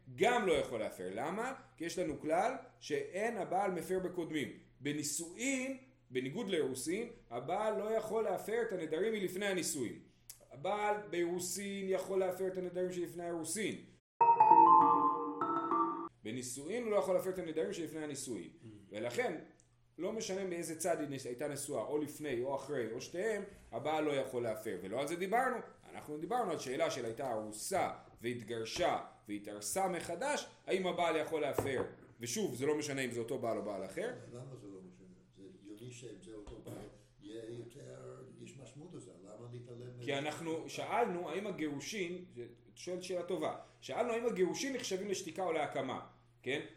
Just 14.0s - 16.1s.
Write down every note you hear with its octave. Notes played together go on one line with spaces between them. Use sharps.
A#4 A#5
A#4 A5
E4 A#5
A#4 C6
D4 D6
A#4
A#4
D4
E4 E6
E4 E6
E4 D6
E4